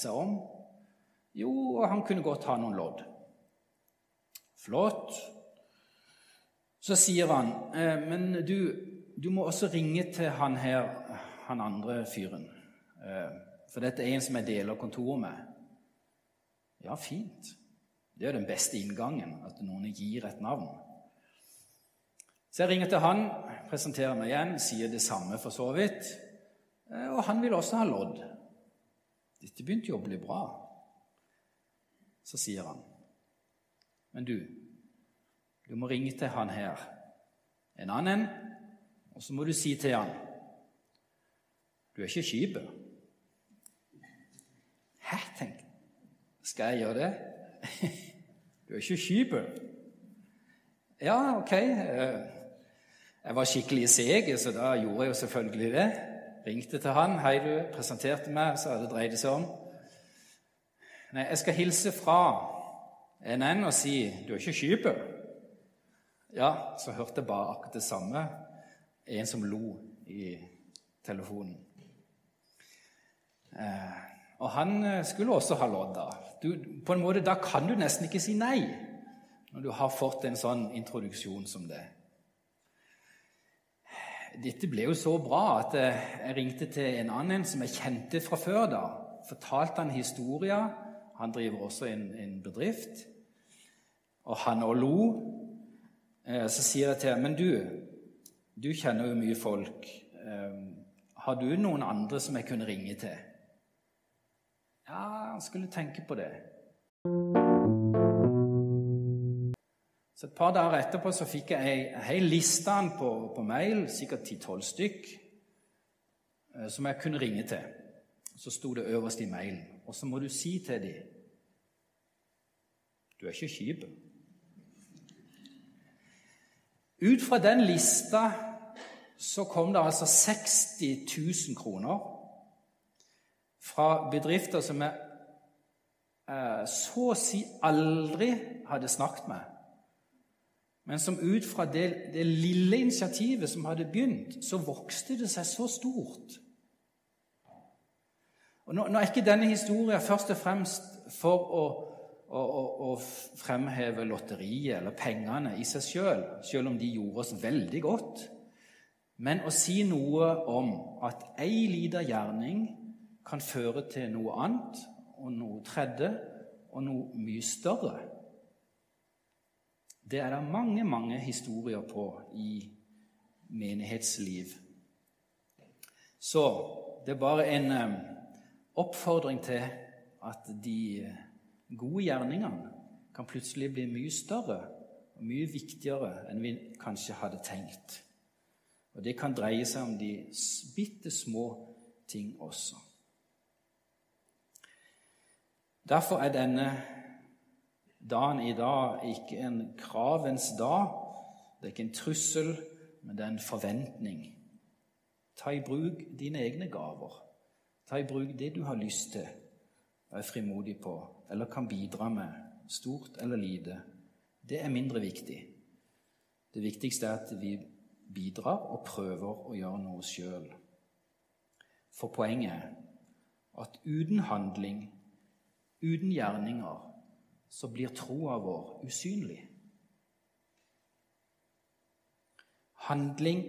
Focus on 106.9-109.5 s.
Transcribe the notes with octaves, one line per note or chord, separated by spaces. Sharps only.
F3
A#3 D4 F#4
A2
F3 A3
B2